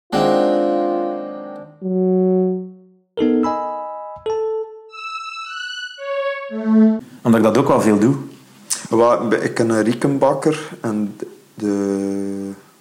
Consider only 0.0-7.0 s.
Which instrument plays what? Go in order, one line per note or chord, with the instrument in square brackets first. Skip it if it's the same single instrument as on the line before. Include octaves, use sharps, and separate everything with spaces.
[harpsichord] D#3 F#3 A#3 [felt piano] G#3 C4 [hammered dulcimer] D4 [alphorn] F4
[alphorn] F#3
[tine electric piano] B3 D#4 A4 A#4
D#5 G#5 B5 E6
A4 A5
[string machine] E6
F#6
C#5
A3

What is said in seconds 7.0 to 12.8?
Omdat ik dat ook wel veel doe. Wel, ik ken een Riekenbakker en de,